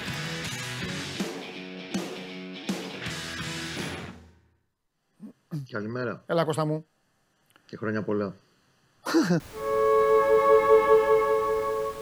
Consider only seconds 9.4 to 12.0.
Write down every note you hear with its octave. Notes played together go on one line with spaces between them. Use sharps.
A4 C#5